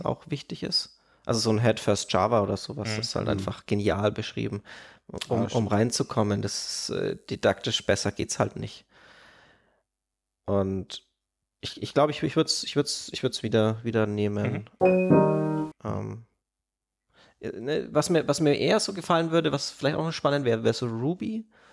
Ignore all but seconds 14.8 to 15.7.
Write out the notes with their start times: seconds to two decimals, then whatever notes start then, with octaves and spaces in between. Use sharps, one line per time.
14.81 F#3 D#7
15.10 D#3 G3 D#4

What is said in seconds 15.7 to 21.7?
Mhm. Ähm, ne, was, mir, was mir eher so gefallen würde, was vielleicht auch noch spannend wäre, wäre so Ruby,